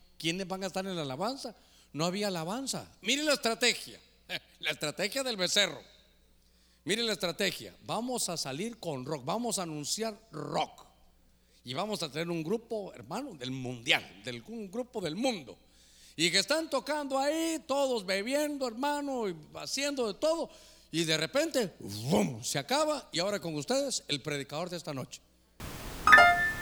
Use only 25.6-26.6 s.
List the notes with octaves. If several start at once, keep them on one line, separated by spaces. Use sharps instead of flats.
D#6
A6
F5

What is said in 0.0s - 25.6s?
¿quiénes van a estar en la alabanza? No había alabanza. Miren la estrategia. La estrategia del becerro. Miren la estrategia. Vamos a salir con rock. Vamos a anunciar rock. Y vamos a tener un grupo, hermano, del mundial, del, un grupo del mundo. Y que están tocando ahí, todos bebiendo, hermano, y haciendo de todo. Y de repente, ¡bum! se acaba. Y ahora con ustedes, el predicador de esta noche.